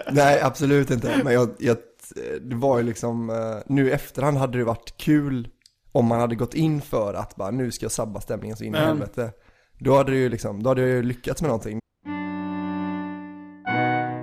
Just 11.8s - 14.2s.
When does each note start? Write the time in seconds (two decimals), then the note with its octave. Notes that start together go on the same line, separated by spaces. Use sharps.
12.06 F#2 D4
13.67 B2 D#3 F#5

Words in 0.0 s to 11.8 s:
nej absolut inte. Men jag, jag, det var ju liksom, eh, nu i efterhand hade det varit kul om man hade gått in för att bara nu ska jag sabba stämningen så in i Mm. helvete. Då hade det ju liksom, då hade jag ju lyckats med någonting.